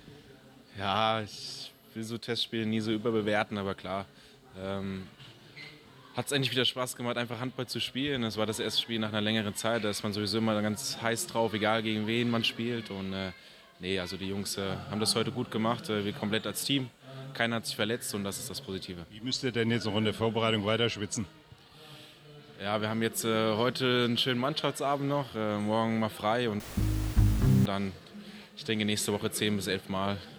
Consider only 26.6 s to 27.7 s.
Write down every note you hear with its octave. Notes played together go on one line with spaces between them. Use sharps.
G#1
G#1 G#2
G2 C3